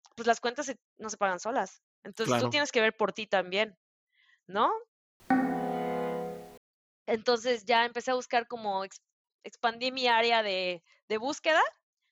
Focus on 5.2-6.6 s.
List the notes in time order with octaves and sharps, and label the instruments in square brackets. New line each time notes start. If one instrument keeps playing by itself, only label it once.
[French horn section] F3 G#3 B3 [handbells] C4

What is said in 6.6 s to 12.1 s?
Entonces ya empecé a buscar como expandí mi área de, de búsqueda